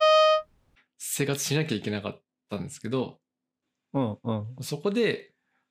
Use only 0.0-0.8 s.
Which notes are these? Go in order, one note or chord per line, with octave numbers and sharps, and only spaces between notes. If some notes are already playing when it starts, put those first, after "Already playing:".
Already playing: D#5